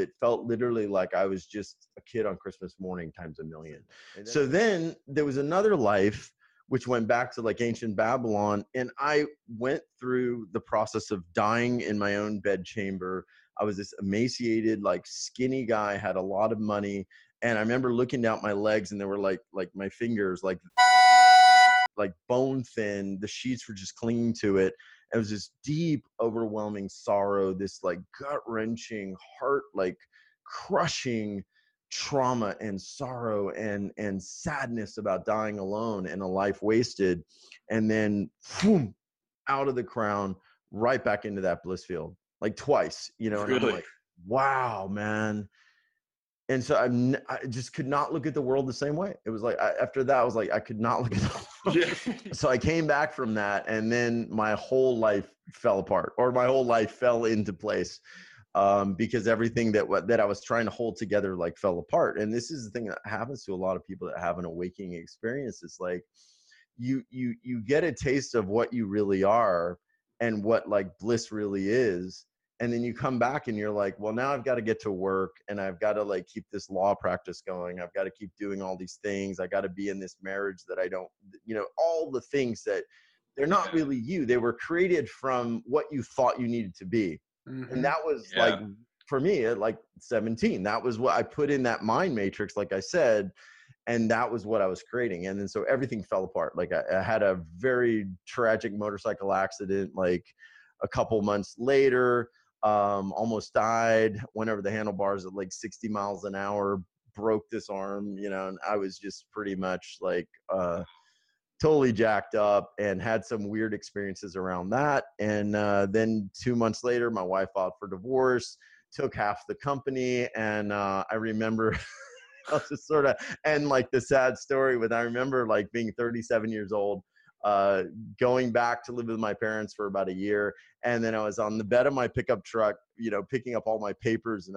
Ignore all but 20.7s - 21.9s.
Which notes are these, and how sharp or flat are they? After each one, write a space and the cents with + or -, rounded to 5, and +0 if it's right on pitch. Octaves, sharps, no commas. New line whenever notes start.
F#5 +0 B5 +0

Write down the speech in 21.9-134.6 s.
like bone thin. The sheets were just clinging to it. It was this deep, overwhelming sorrow, this like gut wrenching, heart like crushing trauma and sorrow and and sadness about dying alone and a life wasted and then boom, out of the crown right back into that bliss field like twice you know and really? i'm like wow man and so I'm, I just could not look at the world the same way. It was like I, after that, I was like I could not look at the world. so I came back from that, and then my whole life fell apart, or my whole life fell into place um, because everything that that I was trying to hold together like fell apart. And this is the thing that happens to a lot of people that have an awakening experience. It's like you you you get a taste of what you really are and what like bliss really is and then you come back and you're like well now i've got to get to work and i've got to like keep this law practice going. I've got to keep doing all these things. I got to be in this marriage that i don't you know all the things that they're not really you. They were created from what you thought you needed to be Mm-hmm. And that was yeah. like for me at like 17. That was what I put in that mind matrix, like I said, and that was what I was creating. And then so everything fell apart. Like I, I had a very tragic motorcycle accident, like a couple months later. Um, almost died. Went over the handlebars at like 60 miles an hour. Broke this arm, you know, and I was just pretty much like uh, totally jacked up and had some weird experiences around that. And uh, then two months later, my wife filed for divorce, took half the company. And uh, I remember. I just sort of and like the sad story with I remember like being 37 years old, uh, going back to live with my parents for about a year, and then I was on the bed of my pickup truck, you know, picking up all my papers, and